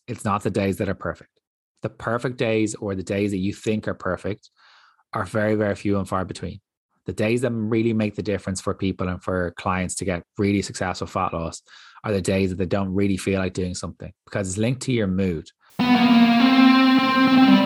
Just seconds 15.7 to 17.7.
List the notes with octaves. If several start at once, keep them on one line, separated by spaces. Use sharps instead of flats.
B3
A#3
A#3
C4
C4
C4
C4
G3